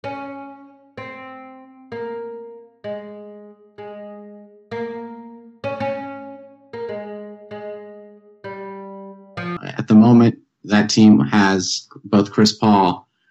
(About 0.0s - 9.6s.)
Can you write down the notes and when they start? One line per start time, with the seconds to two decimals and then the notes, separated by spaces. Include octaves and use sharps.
0.04 C#4
0.98 C4
1.92 A#3
2.84 G#3
3.78 G#3
4.71 A#3
5.64 C#4
5.80 C#4
6.73 A#3
6.89 G#3
7.51 G#3
8.44 G3
9.37 F3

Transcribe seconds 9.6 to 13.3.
At the moment, that team has both Chris Paul